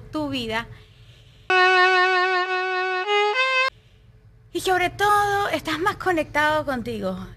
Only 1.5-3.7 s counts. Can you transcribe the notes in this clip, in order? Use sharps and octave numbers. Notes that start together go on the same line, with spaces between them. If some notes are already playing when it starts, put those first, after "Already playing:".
Already playing: F#4
F#4
G#4
C5